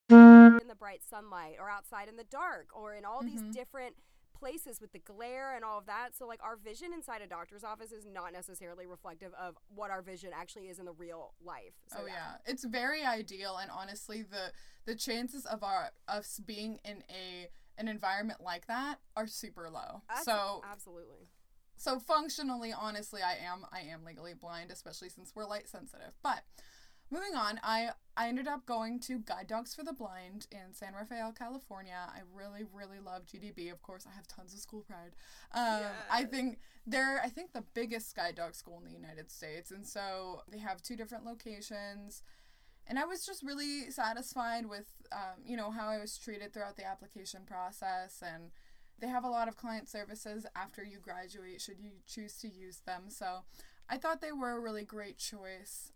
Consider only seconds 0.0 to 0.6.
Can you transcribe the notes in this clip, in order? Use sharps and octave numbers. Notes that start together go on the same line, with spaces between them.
A#3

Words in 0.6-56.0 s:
in the bright sunlight or outside in the dark or in all these mm-hmm. different places with the glare and all of that. So like our vision inside a doctor's office is not necessarily reflective of what our vision actually is in the real life. So oh yeah it's very ideal and honestly the the chances of our us being in a an environment like that are super low Abs- so absolutely. so functionally honestly i am i am legally blind especially since we're light sensitive but moving on i i ended up going to guide dogs for the blind in san rafael california i really really love gdb of course i have tons of school pride um, i think they're i think the biggest guide dog school in the united states and so they have two different locations and I was just really satisfied with, um, you know, how I was treated throughout the application process. And they have a lot of client services after you graduate, should you choose to use them. So I thought they were a really great choice.